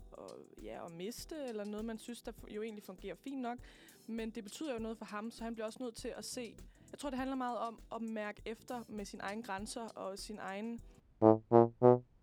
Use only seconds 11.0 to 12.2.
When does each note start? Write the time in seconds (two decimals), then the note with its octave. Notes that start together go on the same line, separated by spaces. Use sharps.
11.22 A2
11.52 A#2
11.82 B2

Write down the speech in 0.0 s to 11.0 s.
at, ja, at miste, eller noget, man synes, der jo egentlig fungerer fint nok. Men det betyder jo noget for ham, så han bliver også nødt til at se... Jeg tror, det handler meget om at mærke efter med sine egne grænser og sin egen,